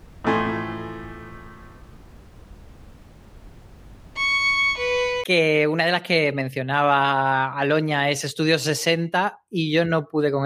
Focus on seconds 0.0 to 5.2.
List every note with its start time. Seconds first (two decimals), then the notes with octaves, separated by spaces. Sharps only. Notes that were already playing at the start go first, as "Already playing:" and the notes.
0.24 A2 E3 F3 A3 G#5 C6
4.17 C#6
4.77 B4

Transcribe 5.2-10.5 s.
que una de las que mencionaba Aloña es Estudio 60 y yo no pude con